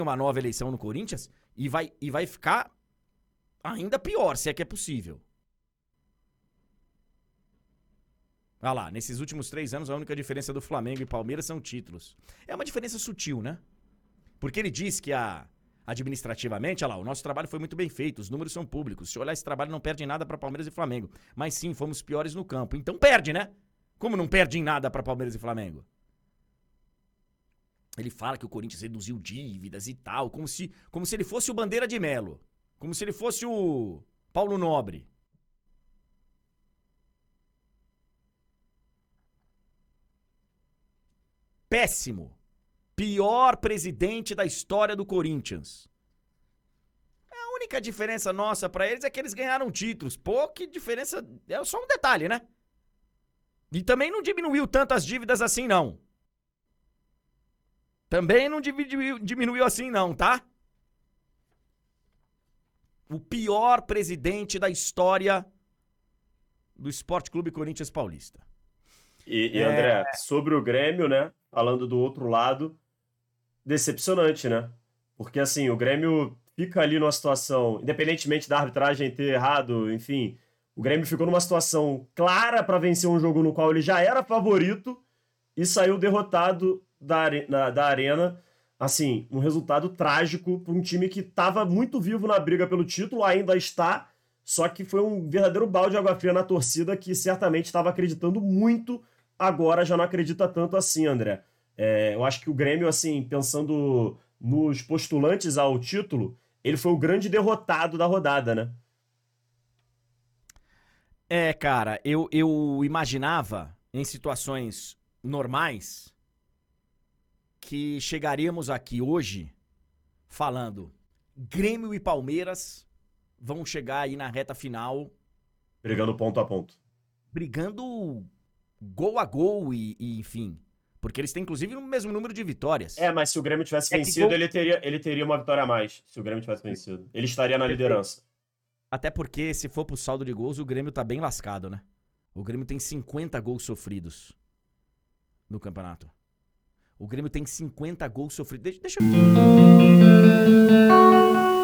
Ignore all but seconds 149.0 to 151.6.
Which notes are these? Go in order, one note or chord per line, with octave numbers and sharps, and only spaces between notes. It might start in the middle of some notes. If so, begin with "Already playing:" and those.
Already playing: A2
F3
A#3
F3
F3
A3
A3
A3
A3
F#4
F#4
F#4